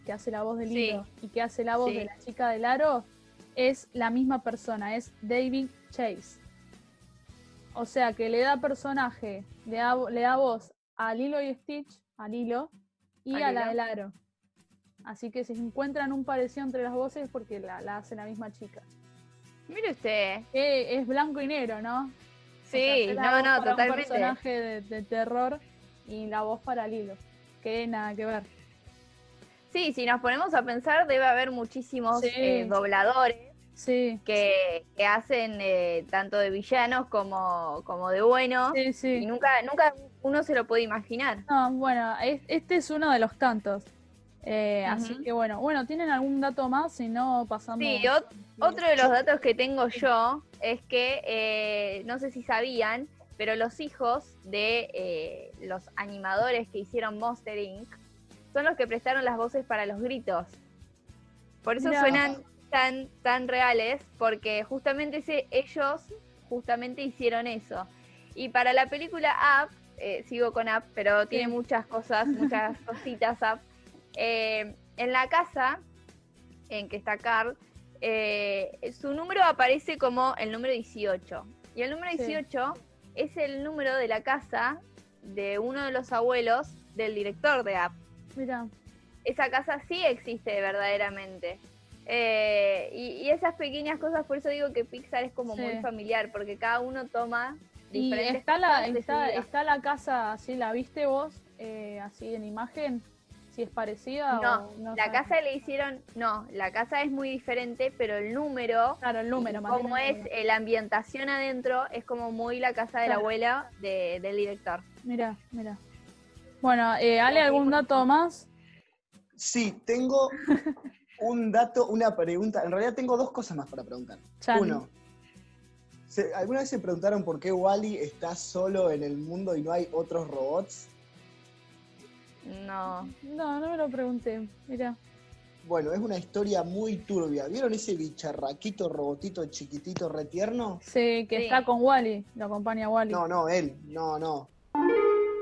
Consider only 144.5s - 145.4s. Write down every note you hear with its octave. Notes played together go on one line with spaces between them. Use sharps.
D4
F4
A#4
G#4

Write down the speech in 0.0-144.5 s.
que hace la voz de Sí. Lilo y que hace la voz Sí. de la chica de Laro, es la misma persona, es David Chase. O sea que le da personaje, le da, le da voz a Lilo y Stitch, a Lilo, y A a, la de Laro. Así que se encuentran un parecido entre las voces porque la, la hace la misma chica. Mire usted. Que es blanco y negro, ¿no? O sea, Sí, no, no, para Un totalmente. personaje de, de terror y la voz para Lilo. Que nada que ver. Sí, si nos ponemos a pensar, debe haber muchísimos Sí. eh, dobladores Sí, que, que hacen eh, tanto de villanos como, como de buenos. sí, Y sí. nunca, nunca uno se lo puede imaginar. No, bueno, es- este es uno de los tantos. Eh, Así que bueno, bueno, ¿tienen algún dato más? Si no, pasamos. Sí, ot- Otro de los datos que tengo yo es que, eh, no sé si sabían, pero los hijos de eh, los animadores que hicieron Monster Inc. son los que prestaron las voces para los gritos. Por eso suenan tan, tan reales, porque justamente ellos justamente hicieron eso. Y para la película Up, eh, sigo con Up, pero tiene muchas cosas, muchas cositas Up. Eh, en la casa en que está Carl, eh, su número aparece como el número 18. Y el número Sí. 18 es el número de la casa de uno de los abuelos del director de App. Mira, Esa casa sí existe verdaderamente. Eh, y, y esas pequeñas cosas, por eso digo que Pixar es como Sí. muy familiar, porque cada uno toma y diferentes está la, está, está la casa, así la viste vos, eh, así en imagen, si es parecida No, o no. la casa le hicieron, no, la casa es muy diferente, pero el número Claro, el número, como es número. la ambientación adentro, es como muy la casa de la Claro. abuela de- del director. Mira, mira. Bueno, eh, Ale, ¿algún dato más? Sí, tengo un dato, una pregunta. En realidad tengo dos cosas más para preguntar. Chani. Uno, Se- ¿Alguna vez se preguntaron por qué Wally está solo en el mundo y no hay otros robots? No. No, no me lo pregunté. Mira. Bueno, es una historia muy turbia. ¿Vieron ese bicharraquito, robotito chiquitito, retierno? Sí, que Sí. está con Wally. Lo acompaña Wally. No, no, él. No, no.